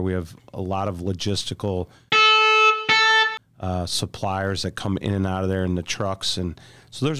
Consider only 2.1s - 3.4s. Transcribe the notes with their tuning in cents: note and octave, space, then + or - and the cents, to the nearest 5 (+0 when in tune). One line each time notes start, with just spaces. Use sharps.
A4 -20
A4 +5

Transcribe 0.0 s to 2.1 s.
We have a lot of logistical